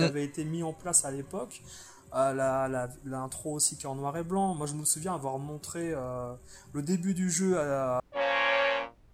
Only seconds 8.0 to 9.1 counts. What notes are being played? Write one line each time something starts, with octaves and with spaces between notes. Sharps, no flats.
A#2 F3 A#3 C#4 C#5